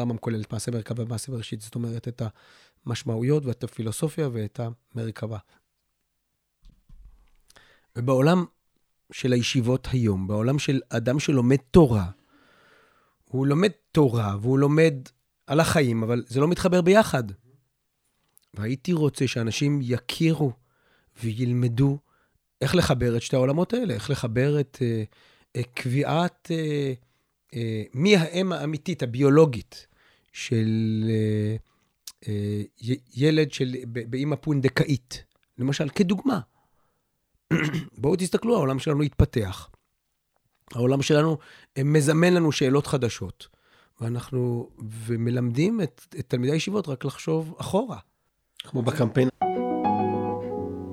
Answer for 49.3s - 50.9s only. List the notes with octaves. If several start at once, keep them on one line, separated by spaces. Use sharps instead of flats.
F#3 F#5
B3
D#4
G#2 G#5
F#3 F#5
B3
F#3 B4
B3
G#4
F#2